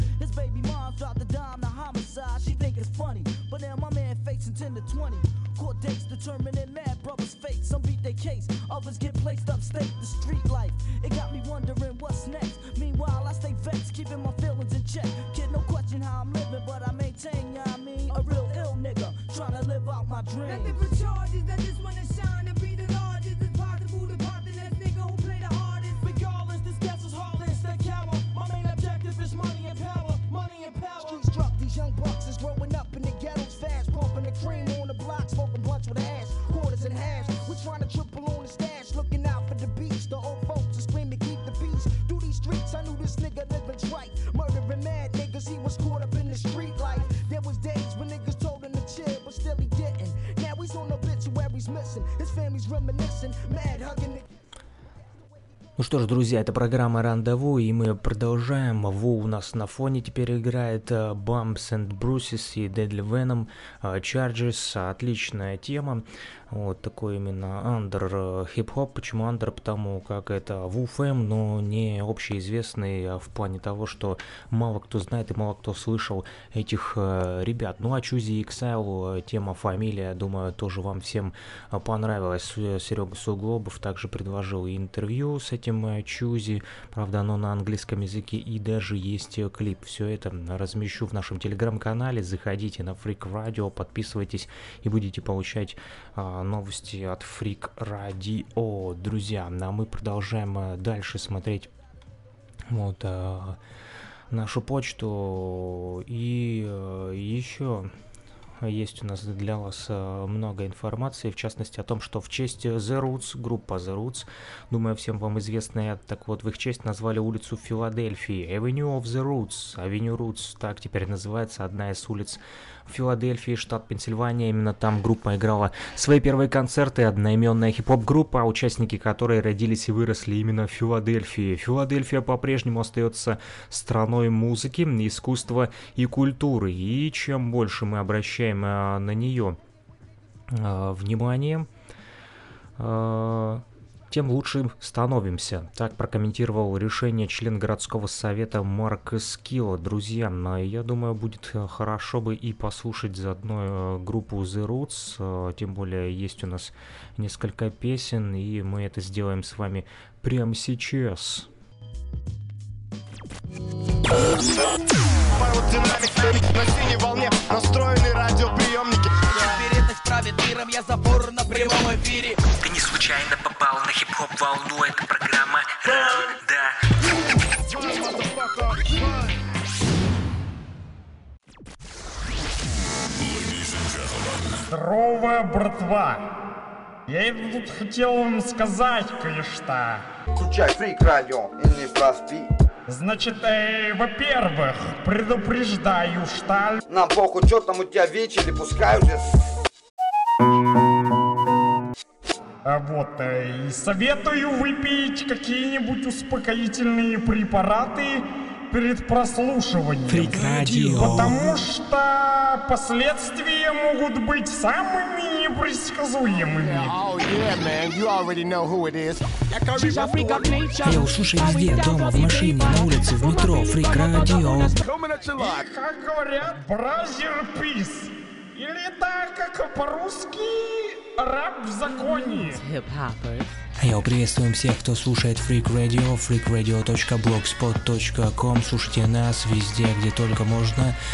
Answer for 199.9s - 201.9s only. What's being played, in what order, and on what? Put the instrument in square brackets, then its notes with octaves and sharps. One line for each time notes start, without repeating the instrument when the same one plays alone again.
[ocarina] F#5
G#5
A#5
[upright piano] B2 [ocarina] B5
[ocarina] B5
[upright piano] B2 [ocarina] A#5
[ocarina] A#5
[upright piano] B2 [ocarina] B5
[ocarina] B5
[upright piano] B3 [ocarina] A#5